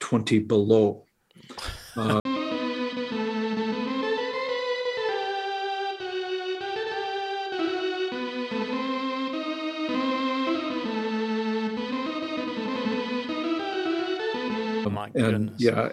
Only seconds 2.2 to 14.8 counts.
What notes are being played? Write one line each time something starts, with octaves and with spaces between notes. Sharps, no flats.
C4
D#4
B3
B3
A3
A3
B3
C4
A4
B4
C5
B4
B4
A4
G4
F#4
G4
A4
A4
G4
F#4
E4
F#4
B3
A3
B3
C4
D#4
B3
C4
E4
D#4
B3
A3
B3
C4
D#4
D#4
B3
B3
A3
C4
B3
A3
B3
D#4
E4
G4
F#4
E4
F#4
A4
B3
A3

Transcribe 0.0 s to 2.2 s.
20 below. Oh